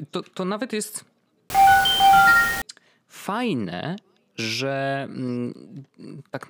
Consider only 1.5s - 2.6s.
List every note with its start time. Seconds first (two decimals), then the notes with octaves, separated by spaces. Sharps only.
1.55 G5
1.67 F#6
1.85 G7
2.00 G5
2.13 F6
2.27 A#6